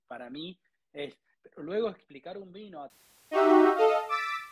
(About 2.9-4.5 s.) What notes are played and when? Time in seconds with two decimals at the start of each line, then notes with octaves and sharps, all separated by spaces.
3.31 D#4 F#4 G4 E5
3.75 A4 D#5 F5
4.09 D6 E6 A6 B6 D7